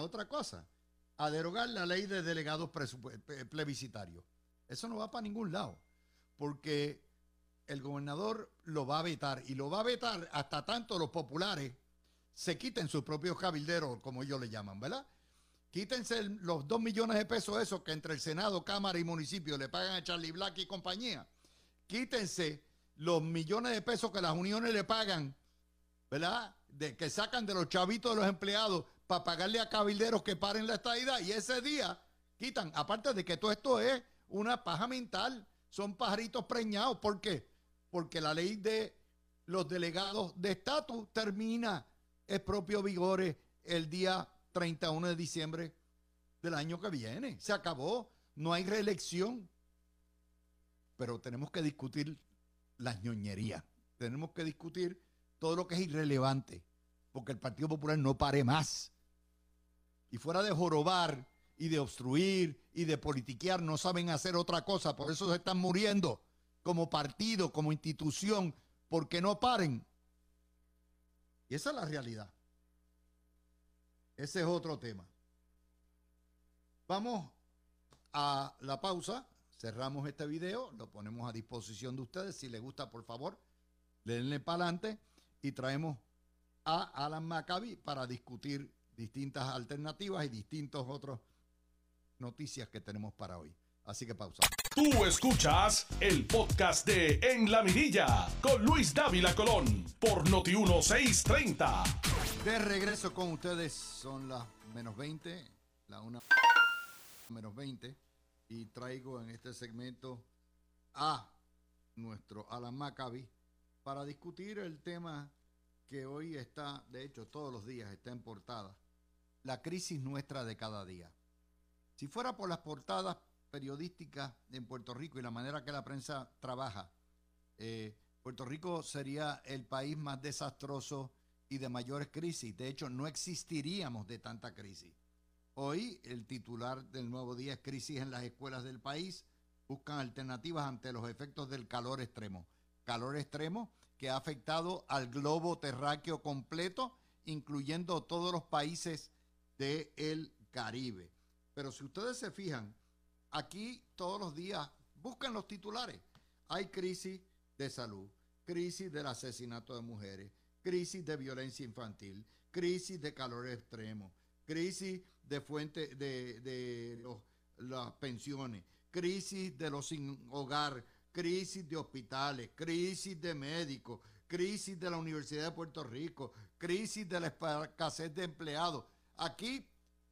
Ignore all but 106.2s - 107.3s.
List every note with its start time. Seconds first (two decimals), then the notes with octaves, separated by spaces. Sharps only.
106.31 G6
106.37 C6
106.43 A#5
106.50 F#6
106.56 F6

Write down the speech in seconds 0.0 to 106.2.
a otra cosa, a derogar la ley de delegados plebiscitarios. Eso no va para ningún lado, porque el gobernador lo va a vetar y lo va a vetar hasta tanto los populares se quiten sus propios cabilderos, como ellos le llaman, ¿verdad? Quítense los dos millones de pesos esos que entre el Senado, Cámara y municipio le pagan a Charlie Black y compañía. Quítense los millones de pesos que las uniones le pagan, ¿verdad? De, que sacan de los chavitos de los empleados para pagarle a cabilderos que paren la estadidad. Y ese día quitan, aparte de que todo esto es una paja mental, son pajaritos preñados. ¿Por qué? Porque la ley de los delegados de estatus termina el propio vigor el día 31 de diciembre del año que viene. Se acabó, no hay reelección. Pero tenemos que discutir las ñoñerías. Tenemos que discutir todo lo que es irrelevante. porque el Partido Popular no pare más. Y fuera de jorobar y de obstruir y de politiquear, no saben hacer otra cosa. Por eso se están muriendo como partido, como institución, porque no paren. Y esa es la realidad. Ese es otro tema. Vamos a la pausa. Cerramos este video, lo ponemos a disposición de ustedes. Si les gusta, por favor, denle para adelante y traemos a Alan Maccabi para discutir distintas alternativas y distintos otros noticias que tenemos para hoy. Así que pausa. Tú escuchas el podcast de En la Mirilla con Luis Dávila Colón por Noti 1630. De regreso con ustedes, son las menos 20, la una